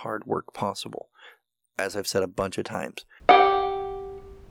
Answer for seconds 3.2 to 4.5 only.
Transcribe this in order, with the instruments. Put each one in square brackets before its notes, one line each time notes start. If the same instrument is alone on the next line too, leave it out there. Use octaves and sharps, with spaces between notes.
[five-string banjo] G4 F#5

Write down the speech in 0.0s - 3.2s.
hard work possible. As i've said a bunch of times